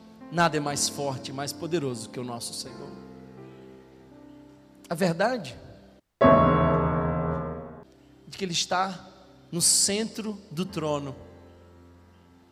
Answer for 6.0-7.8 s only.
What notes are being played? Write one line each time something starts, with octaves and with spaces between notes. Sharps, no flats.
E1 D#2 C#3 G#3 C#5 E5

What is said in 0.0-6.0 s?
nada é mais forte mais poderoso que o nosso Senhor. A verdade